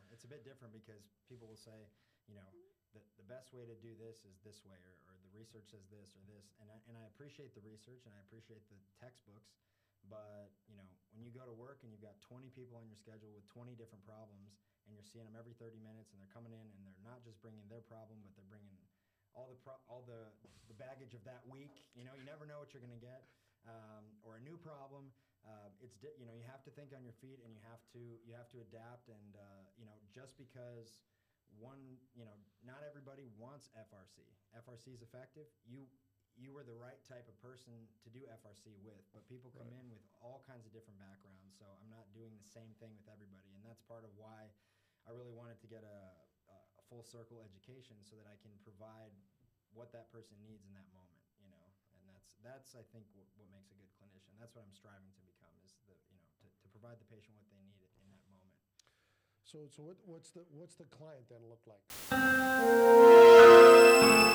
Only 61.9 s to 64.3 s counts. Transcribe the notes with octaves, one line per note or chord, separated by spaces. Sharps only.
C4
A#3 A#4 C5
F4 E5
C4 D#6 F#6 E7
A3 G#4 C#6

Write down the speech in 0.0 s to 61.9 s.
It's a bit different because people will say, you know, the, the best way to do this is this way, or, or the research says this or this. And I, and I appreciate the research and I appreciate the textbooks. But, you know, when you go to work and you've got 20 people on your schedule with 20 different problems and you're seeing them every 30 minutes and they're coming in and they're not just bringing their problem, but they're bringing all the pro- all the, the baggage of that week. You know, you never know what you're going to get, um, or a new problem. Uh, it's di- you know you have to think on your feet and you have to you have to adapt. And uh, you know just because one you know not everybody wants FRC. FRC is effective. You you were the right type of person to do FRC with, but people come Right. in with all kinds of different backgrounds. So I'm not doing the same thing with everybody, and that's part of why I really wanted to get a, a full circle education so that I can provide what that person needs in that moment, you know. And that's that's I think what, what makes a good clinician. That's what I'm striving to become is the you know to, to provide the patient what they need in that moment. So, so what, what's the what's the client then look like?